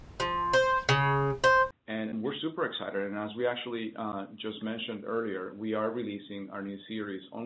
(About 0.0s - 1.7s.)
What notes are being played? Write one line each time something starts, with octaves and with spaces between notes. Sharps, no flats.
F3
C5
C#3
C5